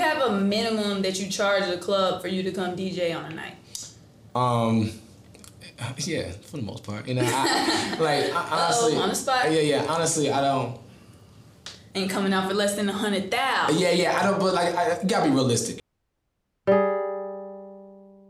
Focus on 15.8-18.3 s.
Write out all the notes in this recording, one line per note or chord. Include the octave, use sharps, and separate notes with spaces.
G3 G#4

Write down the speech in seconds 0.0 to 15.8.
have a minimum that you charge a club for you to come DJ on a night? Um, yeah, for the most part, you know, I, like I, honestly, on the spot? Yeah, yeah. Honestly, I don't. Ain't coming out for less than a hundred thousand. Yeah, yeah. I don't. But like, I you gotta be realistic.